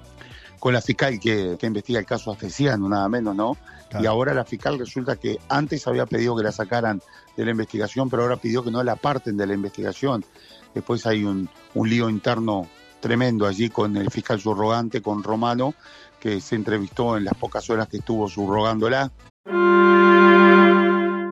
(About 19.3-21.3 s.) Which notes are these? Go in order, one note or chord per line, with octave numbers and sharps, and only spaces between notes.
G3 F4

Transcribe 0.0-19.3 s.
con la fiscal que, que investiga el caso Astesiano, nada menos, ¿no? Claro. Y ahora la fiscal resulta que antes había pedido que la sacaran de la investigación, pero ahora pidió que no la aparten de la investigación. Después hay un, un lío interno tremendo allí con el fiscal subrogante, con Romano, que se entrevistó en las pocas horas que estuvo subrogándola,